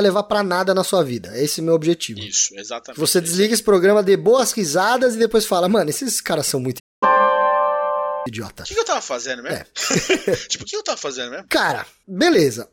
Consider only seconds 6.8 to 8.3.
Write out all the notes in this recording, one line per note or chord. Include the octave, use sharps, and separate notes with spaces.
C5 D5 G5 A5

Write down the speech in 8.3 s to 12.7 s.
idiotas. O que, que eu tava fazendo mesmo? É. tipo, o que eu tava fazendo mesmo? Cara, beleza.